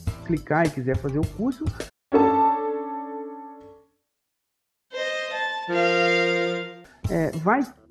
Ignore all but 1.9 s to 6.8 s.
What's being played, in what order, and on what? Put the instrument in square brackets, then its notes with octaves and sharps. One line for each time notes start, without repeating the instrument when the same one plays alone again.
[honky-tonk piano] C#4 D4 A4 A5
[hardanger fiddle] C5 D#5
A5
[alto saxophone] F3 [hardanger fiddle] A#4 F5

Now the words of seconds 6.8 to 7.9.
é, vai